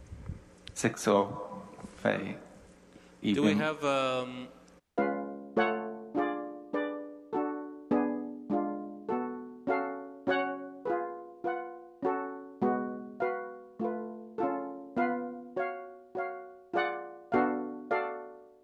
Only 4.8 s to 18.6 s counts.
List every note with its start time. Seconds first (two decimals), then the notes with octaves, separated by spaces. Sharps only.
4.98 G#3 C#4 F4 B4 F5
5.57 A3 F4 A4 C#5 F#5
6.15 D4 F4 G#4 D5
6.73 D4 G#4 B4 D5
7.33 D4 F#4 A4
7.91 B3 D4 G#4
8.50 G#3 D4 F4
9.09 B3 F#4 A4
9.67 C#4 F#4 A4 F5
10.27 C#4 F#4 C#5 F#5
10.85 F4 G#4 B4
11.44 F4 B4 F#5
12.03 C#4 F#4 A4
12.62 G#3 B3 F#4
13.20 F#4 B4 F5
13.80 A3 F4 B4
14.38 C#4 F4 A4
14.97 B3 F4 B4 F5
15.56 F#4 C#5 F5
16.15 F#4 C#5 F5
16.74 F4 G#4 D5 F#5
17.32 B3 D4 F#4 A4 F5
17.91 F#4 A4 D5 F5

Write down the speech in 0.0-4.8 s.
6 very even. Do we have um,